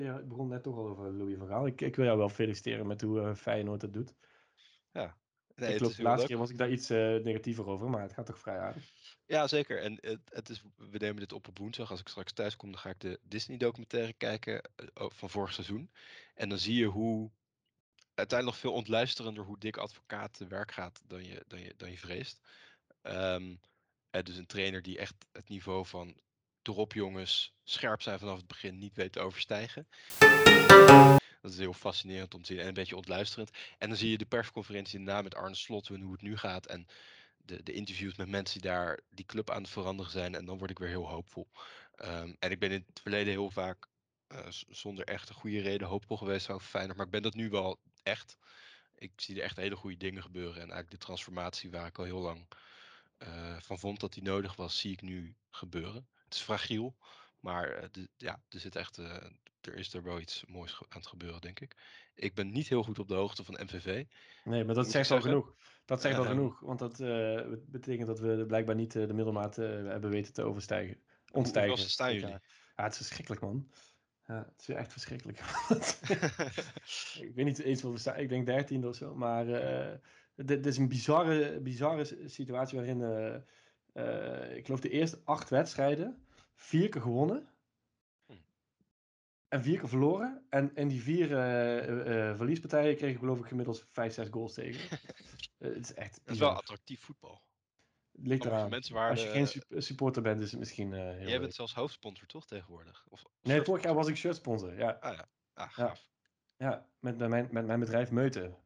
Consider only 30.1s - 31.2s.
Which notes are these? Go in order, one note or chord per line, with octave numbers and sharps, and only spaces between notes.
A4
A#4
G3
C#3